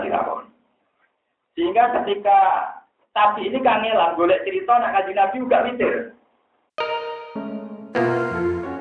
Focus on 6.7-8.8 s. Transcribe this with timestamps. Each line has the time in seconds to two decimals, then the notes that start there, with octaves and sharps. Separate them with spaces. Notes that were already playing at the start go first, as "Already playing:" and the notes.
6.78 A#4 D#5
7.35 G#3 A3 C#4
7.95 B2 A#3 B3 E4 F4
8.31 F2 A4
8.63 C#4 F#4 C#5